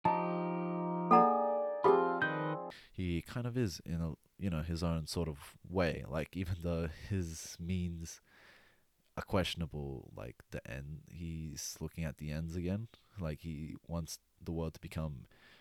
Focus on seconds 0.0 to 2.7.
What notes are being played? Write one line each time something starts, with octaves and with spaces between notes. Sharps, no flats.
F3 D#4 G4 A5
A#3 G#4 A4 D5 F#5 G5 A#5
F3 C4 F4 G4 G#4 B5
D#3 B4 D#5 G6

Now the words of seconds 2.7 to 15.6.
he kind of is in a you know his own sort of way. Like even though his means are questionable like the end he's looking at the ends again. Like he wants the world to become